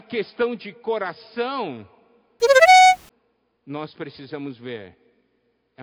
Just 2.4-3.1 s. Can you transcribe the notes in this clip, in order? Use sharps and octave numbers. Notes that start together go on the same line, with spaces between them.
A#4
C#5
C5
E5
F#5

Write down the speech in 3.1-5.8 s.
nós precisamos ver. É